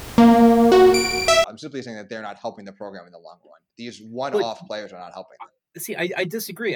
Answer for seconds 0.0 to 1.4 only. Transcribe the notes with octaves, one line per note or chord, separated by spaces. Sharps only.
A#3
F#4
D7
E5